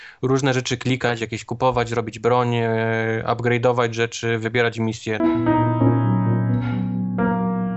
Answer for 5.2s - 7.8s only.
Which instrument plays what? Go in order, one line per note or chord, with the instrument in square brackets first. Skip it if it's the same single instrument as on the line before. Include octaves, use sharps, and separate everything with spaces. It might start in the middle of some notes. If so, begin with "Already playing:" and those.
Already playing: [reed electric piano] B3 [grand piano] E4
[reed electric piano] A#2
[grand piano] D#4
[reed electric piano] A#2
[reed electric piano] A#2 [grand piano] C#4
[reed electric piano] F#3
A#2
B3
F#3
F#3
[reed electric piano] F#3 [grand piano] A#3
[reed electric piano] F#3